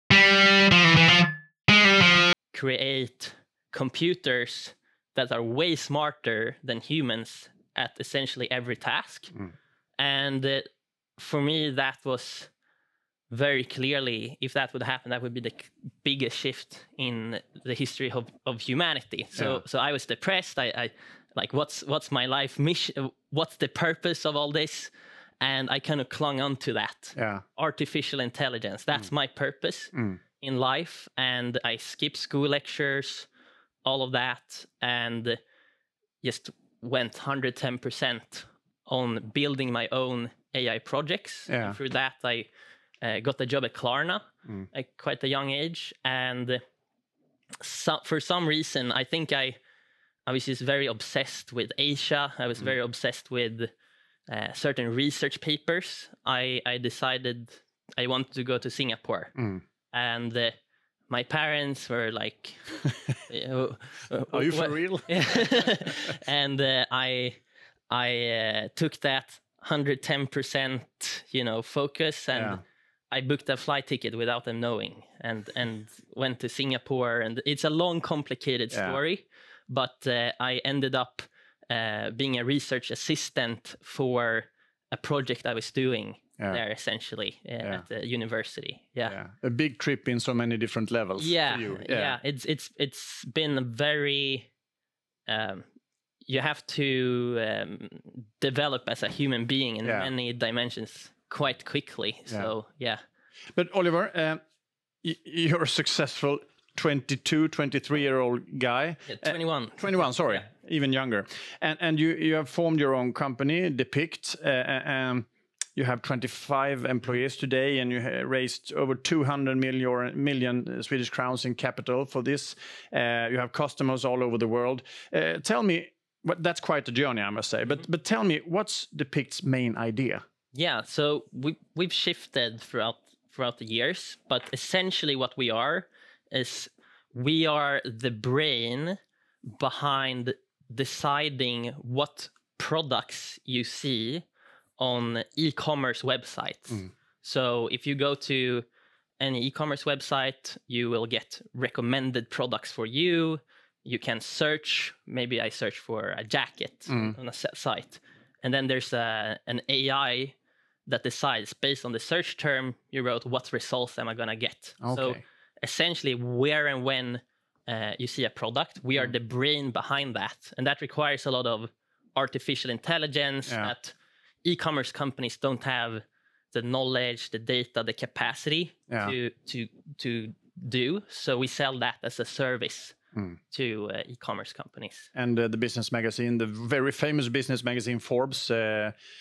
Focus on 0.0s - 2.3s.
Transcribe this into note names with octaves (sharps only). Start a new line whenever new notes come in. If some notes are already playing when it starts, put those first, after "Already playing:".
G3
F3
E3
E3
F3
G#3
G3
F3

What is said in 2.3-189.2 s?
create computers that are way smarter than humans at essentially every task. Mm. And uh, for me, that was very clearly, if that would happen, that would be the biggest shift in the history of, of humanity. So, yeah. so I was depressed. I, I like, what's what's my life mission? What's the purpose of all this? And I kind of clung on to that. Yeah. Artificial intelligence. That's mm. my purpose mm. In life. And I skipped school lectures, all of that, and just went 110% on building my own AI projects. Yeah. And through that, I uh, got a job at Klarna mm. at quite a young age, and so, for some reason, I think I I was just very obsessed with Asia. I was mm. very obsessed with uh, certain research papers. I I decided I wanted to go to Singapore, mm. And uh, my parents were like, uh, "Are you for real?" and uh, I I uh, took that 110% you know, focus and. Yeah. I booked a flight ticket without them knowing, and and went to Singapore, and it's a long, complicated Yeah. story. But uh, I ended up uh, being a research assistant for a project I was doing Yeah. there, essentially uh, at the university. Yeah. Yeah. A big trip in so many different levels. Yeah, for you. yeah, It's it's it's been very. Um, you have to um, develop as a human being in Yeah. many dimensions quite quickly. So yeah, But Oliver, y- you're a successful 22, 23 year old guy. Yeah, 21. 21, sorry, even younger. And and you you have formed your own company, Depict. Uh, um, you have 25 employees today, and you raised over 200 million, million Swedish crowns in capital for this. Uh, you have customers all over the world. Uh, tell me, what that's quite a journey, I must say. But but tell me, what's Depict's main idea? Yeah, so we we've shifted throughout throughout the years, but essentially what we are is we are the brain behind deciding what products you see on e-commerce websites. So if you go to any e-commerce website, you will get recommended products for you. You can search. Maybe I search for a jacket on a set site, and then there's a, an AI that decides based on the search term you wrote what results am I gonna get. So essentially, where and when uh, you see a product, we are Mm. the brain behind that, and that requires a lot of artificial intelligence Yeah. that e-commerce companies don't have the knowledge, the data, the capacity Yeah. to to to do. So we sell that as a service Hmm. to uh, e-commerce companies. and uh, the business magazine, the very famous business magazine Forbes, uh,